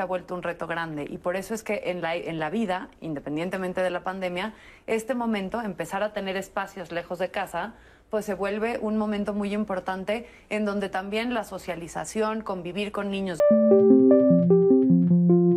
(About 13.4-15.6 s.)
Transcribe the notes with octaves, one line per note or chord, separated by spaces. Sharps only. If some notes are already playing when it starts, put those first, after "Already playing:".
Already playing: D5
A3
G4
C4
D5
F3
G4
C4
F3
F3
F4